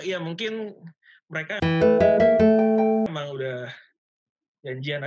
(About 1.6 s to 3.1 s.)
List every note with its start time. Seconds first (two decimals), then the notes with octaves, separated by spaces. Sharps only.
1.62 E3 G5
1.81 A3 B4
2.00 G#3 E5
2.20 A#3 E5
2.39 A3 G5
2.59 G5
2.78 G5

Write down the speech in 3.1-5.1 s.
emang udah janjian